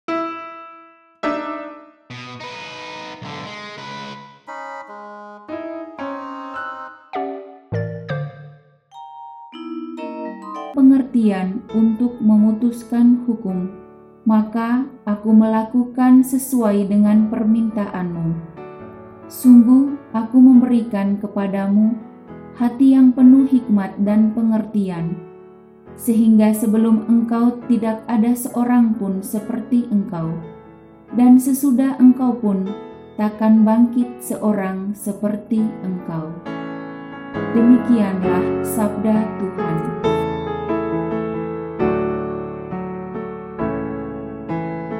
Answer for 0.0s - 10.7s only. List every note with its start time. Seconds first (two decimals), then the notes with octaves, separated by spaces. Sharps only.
0.08 E4
1.23 D4 D#4 E5
2.11 B2
2.40 D#4 B4
3.22 B1 D3
3.47 G#3
3.77 C#2 B4
4.48 C#4 D#4 B5
4.88 G#3
5.48 D#4 E4 G#4
5.99 C4 C#4 D#4
6.54 E6 F#6
7.13 C#4 G4 D5 E5 F#5
7.72 A2 E3 A#4 D5 A6
8.09 D3 C5 F5 D6 G6
8.92 G5 A#5
9.52 B3 D#4 E4
9.97 A#3 C#4 E4 A#4 D#5 A#5
10.25 G3
10.42 D#4 B5 C6 D#6
10.54 A4 D5 E5 F#5 G5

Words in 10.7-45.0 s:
pengertian untuk memutuskan hukum, maka aku melakukan sesuai dengan permintaanmu." Sungguh, aku memberikan kepadamu hati yang penuh hikmat dan pengertian, sehingga sebelum engkau tidak ada seorang pun seperti engkau, dan sesudah engkau pun takkan bangkit seorang seperti engkau. Demikianlah sabda Tuhan.